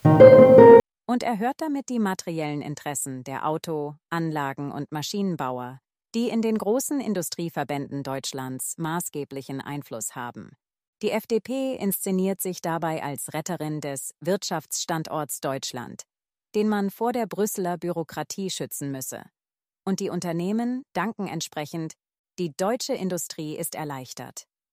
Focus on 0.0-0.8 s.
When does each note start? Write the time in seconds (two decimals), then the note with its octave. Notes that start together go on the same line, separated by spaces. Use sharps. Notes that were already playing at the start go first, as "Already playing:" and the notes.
0.05 D#3
0.20 C5
0.38 C4
0.58 A#4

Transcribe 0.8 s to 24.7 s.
und erhört damit die materiellen Interessen der Auto-, Anlagen- und Maschinenbauer, die in den großen Industrieverbänden Deutschlands maßgeblichen Einfluss haben. Die FDP inszeniert sich dabei als Retterin des Wirtschaftsstandorts Deutschland, den man vor der Brüsseler Bürokratie schützen müsse. Und die Unternehmen danken entsprechend, die deutsche Industrie ist erleichtert,